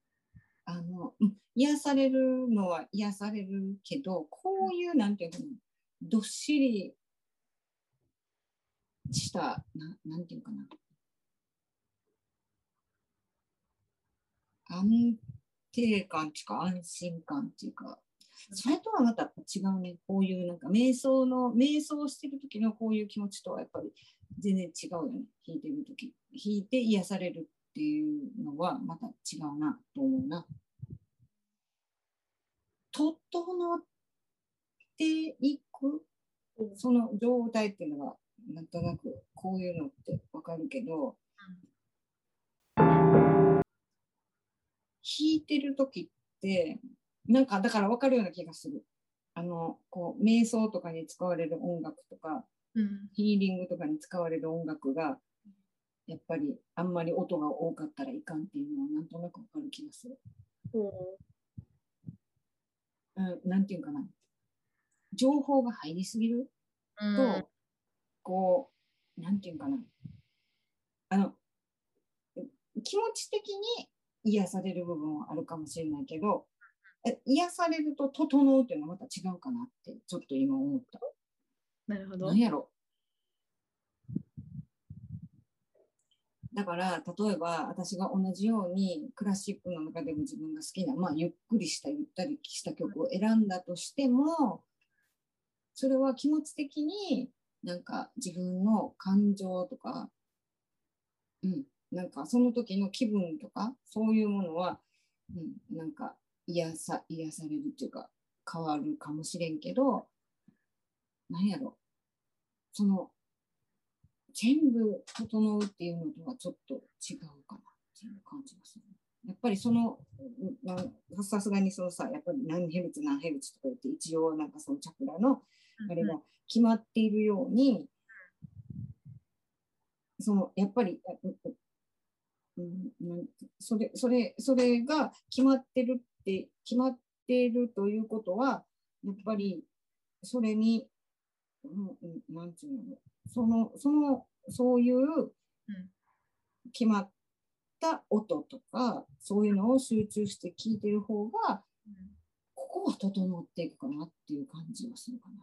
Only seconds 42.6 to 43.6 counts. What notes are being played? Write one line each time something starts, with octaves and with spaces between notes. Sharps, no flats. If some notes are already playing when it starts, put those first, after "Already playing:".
D#2 C#3 E3 G3 A5
D#2 C#3 E3 G3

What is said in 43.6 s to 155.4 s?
弾いてる時って、なんかだからわかるような気がする。あの、こう、瞑想とかに使われる音楽とか、うんヒーリングとかに使われる音楽が、やっぱりあんまり音が多かったらいかんっていうのはなんとなくわかる気がする。こうん、なんていうかな。情報が入りすぎる？うと、こう、なんていうかな。あの、気持ち的に癒される部分はあるかもしれないけど、え癒されると整うっていうのはまた違うかなって、ちょっと今思った。なるほど何。やろだから例えば私が同じようにクラシックの中でも自分が好きな、まあ、ゆっくりしたゆったりした曲を選んだとしてもそれは気持ち的になんか自分の感情とか、うん、なんかその時の気分とかそういうものは、うん、なんか癒さ癒されるっていうか変わるかもしれんけど何やろその全部整うっていうのとはちょっと違うかなっていう感じがする。やっぱりその、さすがにそのさ、やっぱり何ヘルツ何ヘルツとか言って、一応なんかそのチャクラのあれが決まっているように、そのやっぱり、うん、それそれそれが決まってるって決まっているということはやっぱりそれに、うん、なんていうのそのそのそういう決まった音とかそういうのを集中して聞いてる方が、ここは整っていくかなっていう感じがするかな。